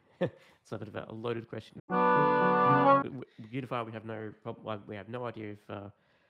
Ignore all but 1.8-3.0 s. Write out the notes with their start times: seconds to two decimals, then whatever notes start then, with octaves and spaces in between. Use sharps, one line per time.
1.90 F#3 B3 D4
2.16 D3
2.41 F#3
2.66 C#3
2.83 C#4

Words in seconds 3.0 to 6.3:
W- w- UniFi, we have no prob- well, we have no idea if uh,